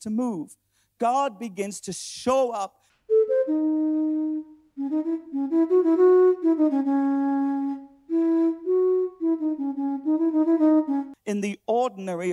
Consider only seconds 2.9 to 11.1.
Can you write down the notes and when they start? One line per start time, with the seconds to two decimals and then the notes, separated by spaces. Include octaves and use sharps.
3.10 A4
3.29 C5
3.47 D#4
4.77 C#4
4.90 D#4
5.04 E4
5.33 C#4
5.50 E4
5.70 F#4
5.83 E4
5.97 F#4
6.43 E4
6.57 D#4
6.70 C#4
6.85 C#4
8.10 E4
8.65 F#4
9.21 E4
9.40 D#4
9.58 C#4
9.76 C#4
10.05 D#4
10.18 E4
10.32 D#4
10.45 E4
10.59 D#4
10.87 C#4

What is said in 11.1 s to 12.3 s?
in the ordinary